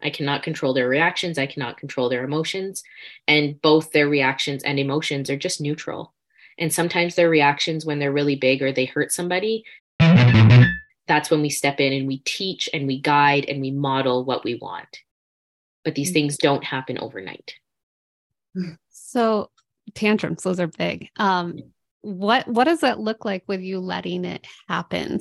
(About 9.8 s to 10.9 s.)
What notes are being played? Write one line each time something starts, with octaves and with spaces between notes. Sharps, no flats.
E3
B2
A2
B2